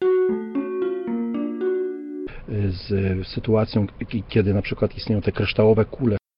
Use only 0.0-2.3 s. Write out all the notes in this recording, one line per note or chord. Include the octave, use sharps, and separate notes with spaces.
F#4
A3
C#4
F4
A#3
D4
F#4